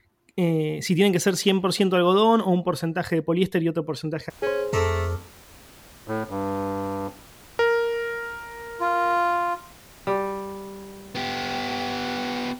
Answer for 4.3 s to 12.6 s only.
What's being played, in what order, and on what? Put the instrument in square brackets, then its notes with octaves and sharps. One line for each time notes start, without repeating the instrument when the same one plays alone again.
[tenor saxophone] C#4 [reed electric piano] G#4 C5
[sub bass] F2 [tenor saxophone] A3 [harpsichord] A4 A#4 D5
[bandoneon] A2
G2
[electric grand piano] A#4
[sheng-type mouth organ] F4
[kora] G3
[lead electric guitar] B3 G4